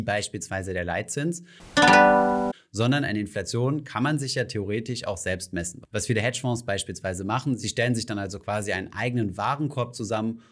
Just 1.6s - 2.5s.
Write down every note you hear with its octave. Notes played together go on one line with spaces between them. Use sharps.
D4
B3
G3
B4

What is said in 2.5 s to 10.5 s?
sondern eine Inflation kann man sich ja theoretisch auch selbst messen. Was viele Hedgefonds beispielsweise machen, sie stellen sich dann also quasi einen eigenen Warenkorb zusammen